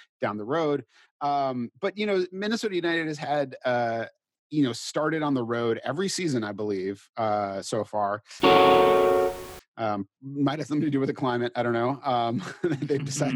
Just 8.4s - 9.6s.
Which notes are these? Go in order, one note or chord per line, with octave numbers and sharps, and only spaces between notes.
F#4 A4 A#4 C#5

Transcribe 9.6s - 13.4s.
um, might have something to do with the climate i don't know um, they've decided